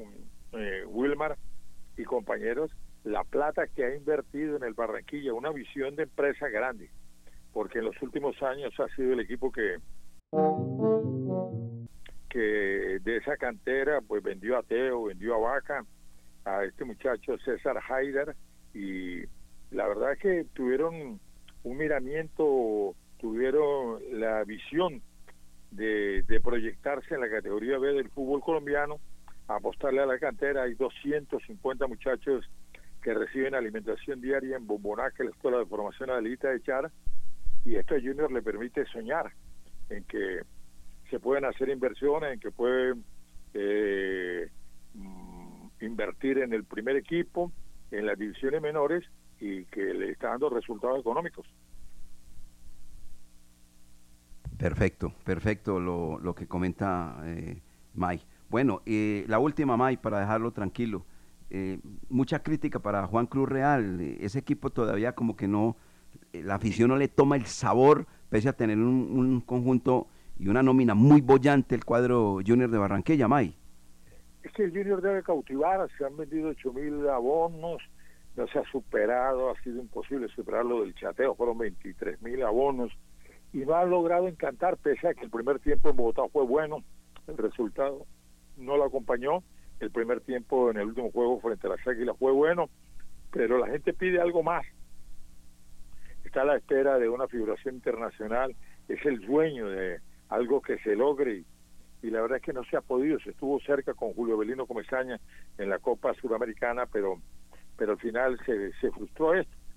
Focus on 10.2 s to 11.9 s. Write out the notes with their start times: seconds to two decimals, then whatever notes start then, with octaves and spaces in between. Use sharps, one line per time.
10.34 D#3 F#3
10.57 C3
10.80 D#3 A3
11.03 C3
11.26 F#3 A#3
11.51 A#2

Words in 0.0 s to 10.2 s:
eh, Wilmar y compañeros la plata que ha invertido en el Barranquilla, una visión de empresa grande, porque en los últimos años ha sido el equipo que,